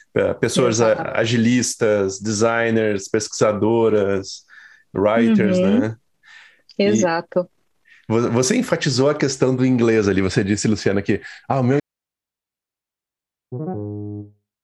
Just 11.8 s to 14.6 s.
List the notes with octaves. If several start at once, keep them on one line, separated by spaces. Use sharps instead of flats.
B2
D#3
F#3
G#2